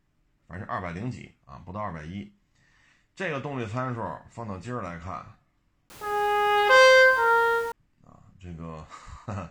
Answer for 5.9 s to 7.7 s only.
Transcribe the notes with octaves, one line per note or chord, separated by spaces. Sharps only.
G#4
C5
A#4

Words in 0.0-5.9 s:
反正二百零几啊，不到二百一。这个动力参数放到今儿来看，